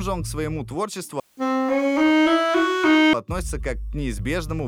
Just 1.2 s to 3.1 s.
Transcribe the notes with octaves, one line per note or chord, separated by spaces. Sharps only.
C4
C#4
D#4
E4
F#4
D#4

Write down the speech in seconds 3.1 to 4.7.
относится как к неизбежному